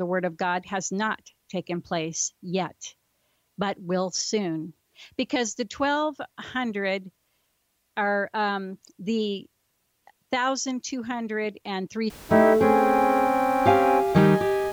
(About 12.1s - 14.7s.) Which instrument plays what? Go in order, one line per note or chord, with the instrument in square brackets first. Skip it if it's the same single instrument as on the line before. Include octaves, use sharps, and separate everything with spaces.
[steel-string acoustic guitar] A3 [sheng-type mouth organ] D#4 E4 G4
[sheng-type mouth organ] C4 C#4 G5 [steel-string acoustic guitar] G#4
[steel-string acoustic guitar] G4 F5 G#5
[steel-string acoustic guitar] D#3 G3 D#4 [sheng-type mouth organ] D#5 G#5
[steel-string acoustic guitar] G4